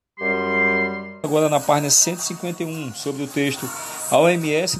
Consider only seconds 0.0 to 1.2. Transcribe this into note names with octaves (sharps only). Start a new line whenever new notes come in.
F#2 G3 G4 C6